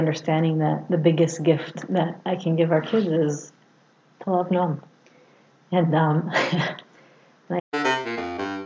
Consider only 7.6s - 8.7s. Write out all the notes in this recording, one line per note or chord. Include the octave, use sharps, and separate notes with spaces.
D3
C3
A#2
F2
G2